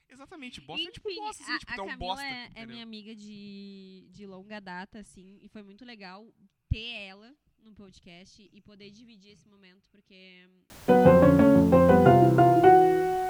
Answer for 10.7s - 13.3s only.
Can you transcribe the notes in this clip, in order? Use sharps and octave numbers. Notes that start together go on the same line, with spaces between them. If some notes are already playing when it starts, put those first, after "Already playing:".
F#3 B3 B4
F2 C4 C5
D3 C#4 C#5
A3 C#4 C#5
F2
F2 C4 C5
G3 B3 B4
C3 F4 F5
E3
E3 F4 F5
E3
F#4 F#5